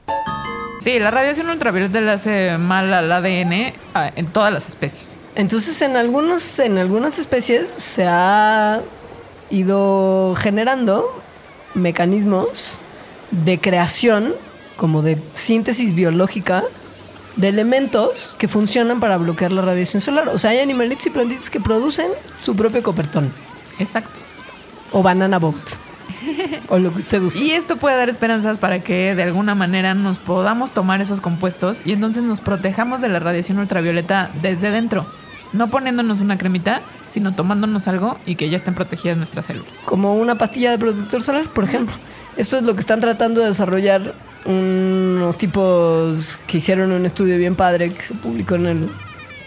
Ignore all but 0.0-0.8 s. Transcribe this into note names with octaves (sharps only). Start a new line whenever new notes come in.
C#5 E5 A5
C#2 C#6 D#6 G#6 A6
G#1 A#3 C6 C7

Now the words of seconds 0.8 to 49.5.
Sí, la radiación ultravioleta le hace mal al ADN a- en todas las especies. Entonces, en algunos, en algunas especies se ha ido generando mecanismos de creación, como de síntesis biológica, de elementos que funcionan para bloquear la radiación solar. O sea, hay animalitos y plantitas que producen su propio copertón. Exacto. O banana boat. o lo que usted use. Y esto puede dar esperanzas para que de alguna manera nos podamos tomar esos compuestos y entonces nos protejamos de la radiación ultravioleta desde dentro. No poniéndonos una cremita, sino tomándonos algo y que ya estén protegidas nuestras células. como una pastilla de protector solar, por ejemplo. Esto es lo que están tratando de desarrollar unos tipos que hicieron un estudio bien padre que se publicó en, el,